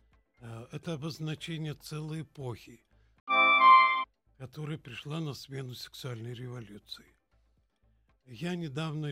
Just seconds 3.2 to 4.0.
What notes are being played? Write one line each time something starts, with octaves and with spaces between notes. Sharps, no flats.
G#3 C4 E4 D6
C6